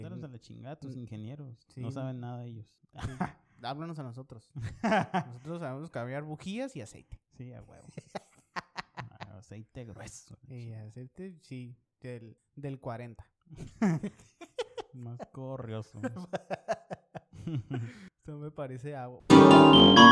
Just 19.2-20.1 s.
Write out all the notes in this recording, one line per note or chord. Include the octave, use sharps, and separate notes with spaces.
D#3 G3 C#4
F4 F7
G1 G7
A#2 B5 C#6 G#6